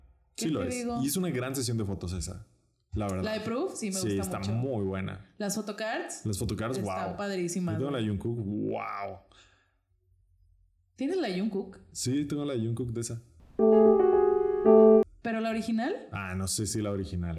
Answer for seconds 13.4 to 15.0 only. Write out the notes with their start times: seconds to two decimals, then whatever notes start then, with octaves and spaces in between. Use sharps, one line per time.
13.59 A3 G4
13.72 G#4
13.86 G4
13.99 F#4
14.13 G#4
14.66 A3 G4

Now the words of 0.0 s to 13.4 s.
¿Qué Sí lo es. digo? Y es una gran sesión de fotos esa. La verdad. La de Proof, sí, me sí, gusta está mucho. muy buena. Las photocards. Las fotocards, Están wow. padrísimas, Yo tengo la. Jungkook, wow. ¿Tienes la Jungkook? Sí, tengo la Jungkook de esa.